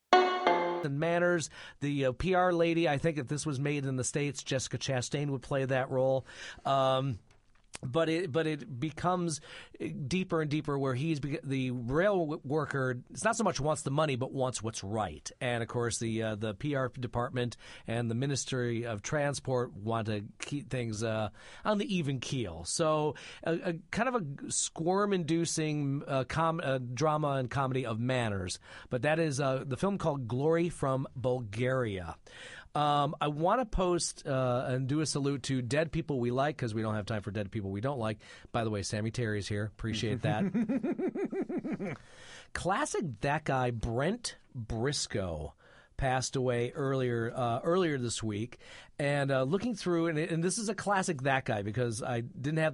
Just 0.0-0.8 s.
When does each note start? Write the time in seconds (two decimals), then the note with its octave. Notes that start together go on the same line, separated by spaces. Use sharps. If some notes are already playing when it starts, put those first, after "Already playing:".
0.13 F#4
0.47 F3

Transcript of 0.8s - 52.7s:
and manners. The uh, PR lady, I think, if this was made in the states, Jessica Chastain would play that role. Um, but it but it becomes deeper and deeper where he's the rail worker. It's not so much wants the money, but wants what's right. And of course, the uh, the PR department and the Ministry of Transport want to keep things uh, on the even keel. So, a, a kind of a squirm-inducing uh, com- drama and comedy of manners. But that is uh, the film called Glory from Bulgaria. Um, I want to post uh, and do a salute to dead people we like because we don't have time for dead people we don't like. By the way, Sammy Terry's here. Appreciate that. Classic that guy, Brent Briscoe passed away earlier uh, earlier this week. And uh, looking through, and, and, this is a classic that guy because I didn't have